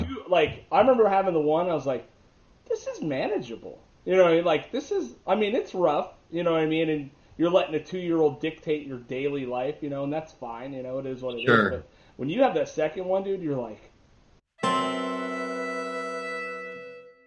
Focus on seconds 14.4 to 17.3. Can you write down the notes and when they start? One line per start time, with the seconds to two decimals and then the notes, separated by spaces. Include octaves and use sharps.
14.63 F#2 C4 B4 E5 A5 C6